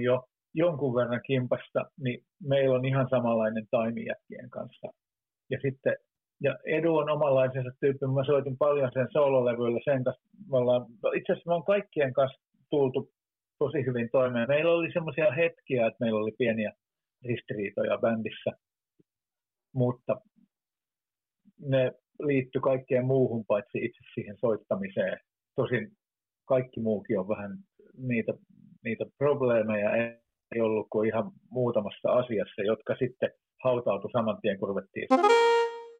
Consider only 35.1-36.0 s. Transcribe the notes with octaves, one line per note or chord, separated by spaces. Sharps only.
C4
F4
G#4
A#4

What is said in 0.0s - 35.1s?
jo jonkun verran kimpasta, niin meillä on ihan samanlainen taimijätkien kanssa ja sitten ja Edu on omanlaisensa tyyppi. Mä soitin paljon sen sololevyillä sen kanssa. Me ollaan, itse asiassa me on kaikkien kanssa tultu tosi hyvin toimeen. Meillä oli semmoisia hetkiä, että meillä oli pieniä ristiriitoja bändissä, mutta ne liittyi kaikkeen muuhun paitsi itse siihen soittamiseen. Tosin kaikki muukin on vähän niitä, niitä probleemeja ei ollut kuin ihan muutamassa asiassa, jotka sitten hautautui saman tien, kun ruvettiin